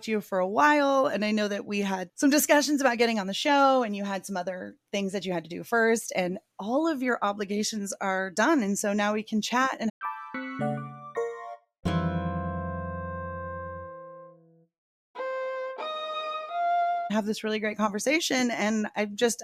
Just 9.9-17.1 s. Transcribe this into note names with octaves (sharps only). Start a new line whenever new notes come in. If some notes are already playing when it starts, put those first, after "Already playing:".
A5 B5 D6 E6 G6
C4 C#6 E6 F#6 B6 C#7
C#3 A3 D5 F#5
D6
A#4 D5 F5 C6 C#6 A#6
F2 D#3 E3 G3 E4 F4 C5
C5
D#5 D#6
F5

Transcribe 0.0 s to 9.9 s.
to you for a while. And I know that we had some discussions about getting on the show, and you had some other things that you had to do first. And all of your obligations are done. And so now we can chat and